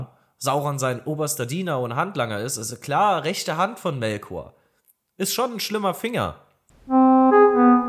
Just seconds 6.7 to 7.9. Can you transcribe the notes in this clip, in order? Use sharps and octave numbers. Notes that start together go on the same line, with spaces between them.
C4
G#4
B3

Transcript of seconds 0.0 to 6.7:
Mhm. Sauron sein oberster Diener und Handlanger ist, also klar, rechte Hand von Melkor. Ist schon ein schlimmer Finger.